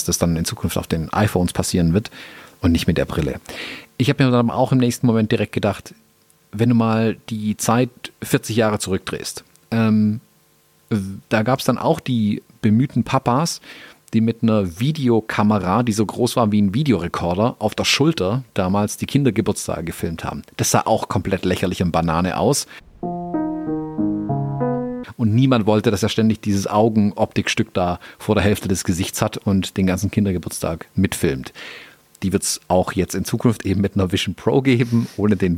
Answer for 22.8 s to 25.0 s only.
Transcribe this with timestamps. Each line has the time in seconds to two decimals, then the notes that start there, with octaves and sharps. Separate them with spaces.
23.03 F3
23.34 D#4
23.67 D#3
23.98 G#2
24.29 C#3
24.60 B3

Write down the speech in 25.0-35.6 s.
und niemand wollte, dass er ständig dieses Augenoptikstück da vor der Hälfte des Gesichts hat und den ganzen Kindergeburtstag mitfilmt. Die wird es auch jetzt in Zukunft eben mit einer Vision Pro geben, ohne den